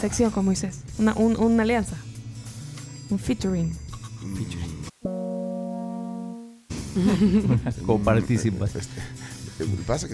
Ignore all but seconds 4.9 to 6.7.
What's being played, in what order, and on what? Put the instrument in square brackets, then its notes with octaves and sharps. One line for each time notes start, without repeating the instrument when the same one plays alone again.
[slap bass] F#3 [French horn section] A#3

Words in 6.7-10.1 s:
Coparticipación. Lo que pasa es